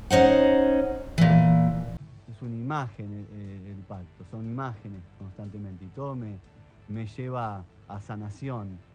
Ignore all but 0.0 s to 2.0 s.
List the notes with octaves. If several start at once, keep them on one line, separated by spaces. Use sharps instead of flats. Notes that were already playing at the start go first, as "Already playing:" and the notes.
C#4 D#4 C5 F#5
A#2 E3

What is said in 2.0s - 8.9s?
es una imagen el, el- el pacto, son imágenes constantemente y todo me, me lleva a sanación,